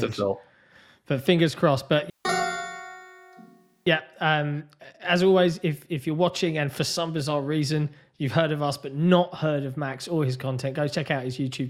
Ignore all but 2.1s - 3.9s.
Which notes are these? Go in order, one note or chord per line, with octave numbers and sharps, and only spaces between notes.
F#4 F5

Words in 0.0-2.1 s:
challenge. fill. But fingers crossed. But